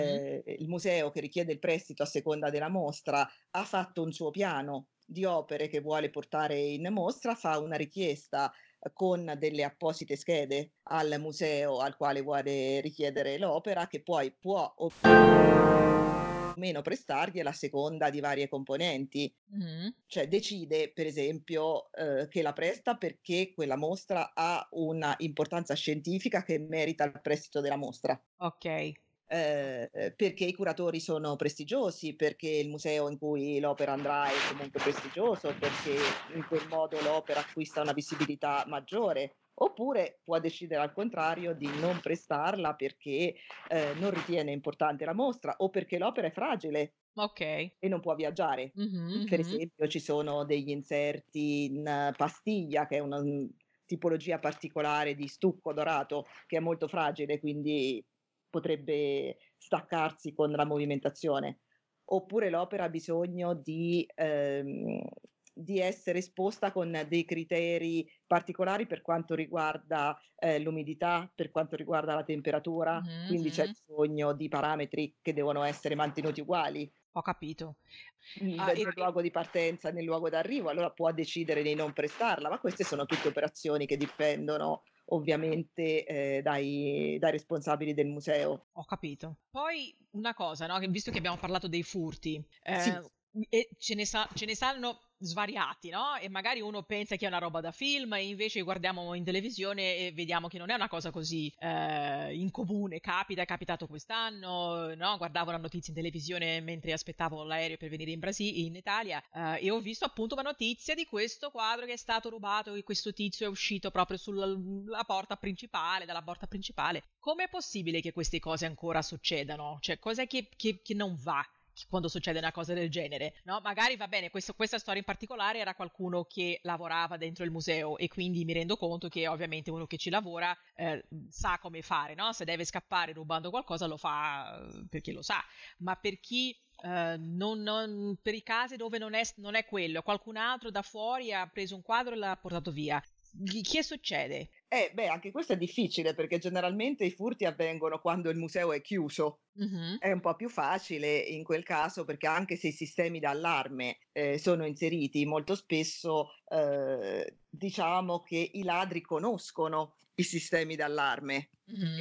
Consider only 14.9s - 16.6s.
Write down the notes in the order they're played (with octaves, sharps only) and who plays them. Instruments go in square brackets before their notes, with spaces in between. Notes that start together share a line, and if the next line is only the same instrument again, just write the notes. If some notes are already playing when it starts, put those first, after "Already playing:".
[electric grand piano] G1 F3 [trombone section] G#2 D#3 [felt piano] A3 [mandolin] G4 G5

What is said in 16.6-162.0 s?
meno prestargli a seconda di varie componenti. Mm. Cioè decide per esempio eh, che la presta perché quella mostra ha una importanza scientifica che merita il prestito della mostra. Ok. Eh, perché i curatori sono prestigiosi, perché il museo in cui l'opera andrà è comunque prestigioso, perché in quel modo l'opera acquista una visibilità maggiore, oppure può decidere al contrario di non prestarla perché eh, non ritiene importante la mostra o perché l'opera è fragile. Ok. E non può viaggiare. Mm-hmm, per mm-hmm. esempio, ci sono degli inserti in pastiglia, che è una tipologia particolare di stucco dorato che è molto fragile, quindi potrebbe staccarsi con la movimentazione. Oppure l'opera ha bisogno di ehm, di essere esposta con dei criteri particolari per quanto riguarda eh, l'umidità, per quanto riguarda la temperatura, mm-hmm. quindi c'è bisogno di parametri che devono essere mantenuti uguali. Ho capito. Nel ah, e... luogo di partenza nel luogo d'arrivo, allora può decidere di non prestarla, ma queste sono tutte operazioni che dipendono ovviamente eh, dai, dai, responsabili del museo. Ho capito. Poi una cosa, no? visto che abbiamo parlato dei furti, eh, sì. ce ne, sa- ce ne sanno svariati, no? E magari uno pensa che è una roba da film e invece guardiamo in televisione e vediamo che non è una cosa così eh, incomune. Capita, è capitato quest'anno, no? Guardavo la notizia in televisione mentre aspettavo l'aereo per venire in Brasile, in Italia, eh, e ho visto appunto una notizia di questo quadro che è stato rubato e questo tizio è uscito proprio sulla porta principale, dalla porta principale. Com'è possibile che queste cose ancora succedano? Cioè, cos'è che, che, che non va? Quando succede una cosa del genere, no? Magari va bene, questo, questa storia in particolare era qualcuno che lavorava dentro il museo e quindi mi rendo conto che ovviamente uno che ci lavora eh, sa come fare, no? Se deve scappare rubando qualcosa lo fa eh, perché lo sa, ma per chi Uh, non, non, per i casi dove non è, non è quello, qualcun altro da fuori ha preso un quadro e l'ha portato via che succede? Eh, beh, anche questo è difficile perché generalmente i furti avvengono quando il museo è chiuso. Mm-hmm. È un po' più facile in quel caso perché anche se i sistemi d'allarme eh, sono inseriti, molto spesso eh, diciamo che i ladri conoscono i sistemi d'allarme mm-hmm.